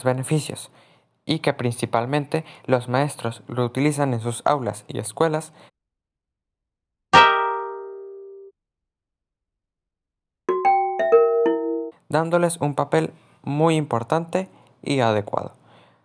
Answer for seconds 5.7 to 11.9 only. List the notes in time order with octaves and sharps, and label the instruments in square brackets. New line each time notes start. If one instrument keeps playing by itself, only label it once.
[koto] G4 A#4 D#5 E5
[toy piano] F#4
G5
E5
A#4
E4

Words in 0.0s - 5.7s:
beneficios y que principalmente los maestros lo utilizan en sus aulas y escuelas